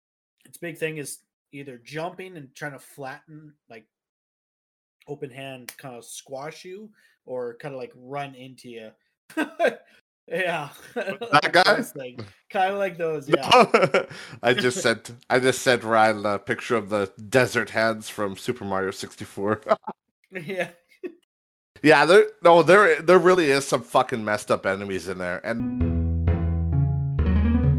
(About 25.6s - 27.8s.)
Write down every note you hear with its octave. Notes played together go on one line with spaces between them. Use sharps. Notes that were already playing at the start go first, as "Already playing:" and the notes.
Already playing: B2 B3
E2
E2
C#3
D#2
F#3
G#3
A#3
B3
C#3